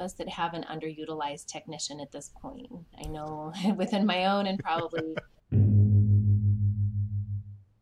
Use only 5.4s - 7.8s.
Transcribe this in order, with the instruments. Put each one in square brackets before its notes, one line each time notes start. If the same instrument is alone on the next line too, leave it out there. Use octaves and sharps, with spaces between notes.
[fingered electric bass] G1 G#2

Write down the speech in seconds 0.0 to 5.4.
us that have an underutilized technician at this point. I know within my own and probably